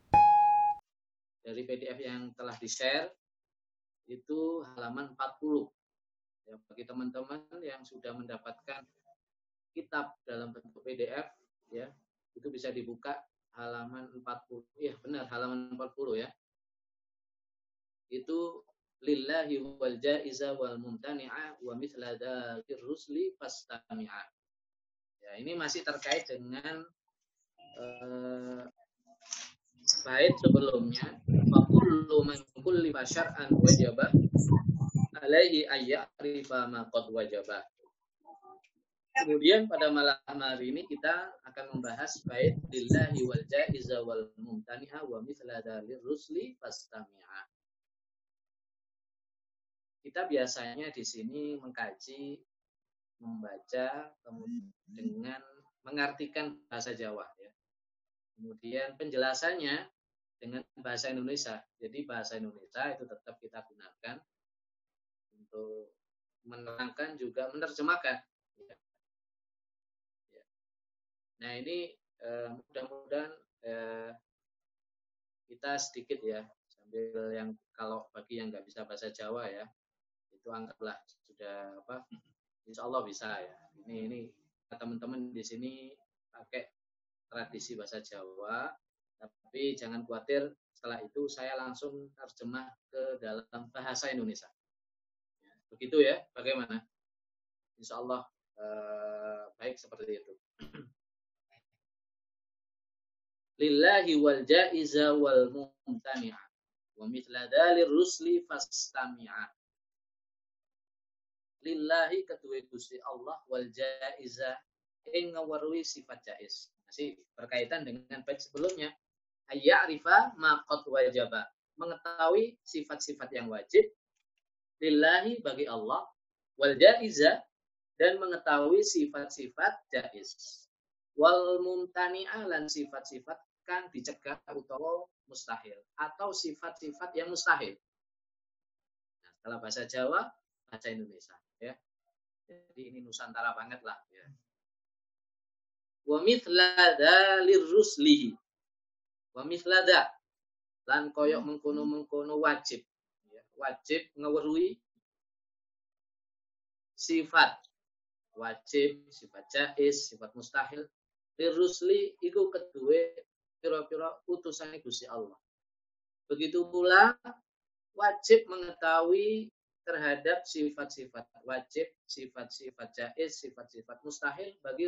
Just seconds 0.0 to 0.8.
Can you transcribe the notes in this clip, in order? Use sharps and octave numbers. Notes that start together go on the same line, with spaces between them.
G#5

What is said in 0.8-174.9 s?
dari PDF yang telah di-share itu halaman 40 Ya, bagi teman-teman yang sudah mendapatkan kitab dalam bentuk PDF ya, itu bisa dibuka halaman 40. Iya, benar halaman 40 ya. Itu lillahi wal jaiza wal mumtani'a wa mithla dzakir rusli fastami'a. Ya, ini masih terkait dengan uh, bait sebelumnya wa kullu man kulli syar'an wajaba alaihi ayya'rifa ma qad wajaba. Kemudian pada malam hari ini kita akan membahas bait lillahi wal jaiza wal mumtani'a wa mithla dalir rusli fastami'a. Kita biasanya di sini mengkaji, membaca, kemudian dengan mengartikan bahasa Jawa ya. Kemudian penjelasannya dengan bahasa Indonesia. Jadi bahasa Indonesia itu tetap kita gunakan untuk menerangkan juga menerjemahkan. Ya. Ya. Nah ini eh, mudah-mudahan eh, kita sedikit ya sambil yang kalau bagi yang nggak bisa bahasa Jawa ya itu anggaplah sudah apa Insya Allah bisa ya. Ini ini teman-teman di sini pakai tradisi bahasa Jawa, tapi jangan khawatir setelah itu saya langsung terjemah ke dalam bahasa Indonesia. Begitu ya, bagaimana? Insya Allah eh, baik seperti itu. lillahi wal jaiza wal mumtani'a wa mithla dalir rusli fastami'a lillahi kedua Gusti Allah wal jaiza ing ngawarui sifat jaiz masih berkaitan dengan bait sebelumnya ayya'rifa ma qad wajaba mengetahui sifat-sifat yang wajib lillahi bagi Allah wal jaiza dan mengetahui sifat-sifat jaiz wal mumtani'ah lan sifat-sifat kang dicegah utawa mustahil atau sifat-sifat yang mustahil. Nah, setelah bahasa Jawa, bahasa Indonesia ya. Jadi ini nusantara banget lah ya. Wa mithla ruslihi. Wa mithla lan koyok mengkono-mengkono wajib. Wajib ngewerui sifat wajib, sifat jais, sifat mustahil. Lirusli iku kedua pira-pira utusan Gusti Allah. Begitu pula wajib mengetahui terhadap sifat-sifat wajib, sifat-sifat jaiz, sifat-sifat mustahil bagi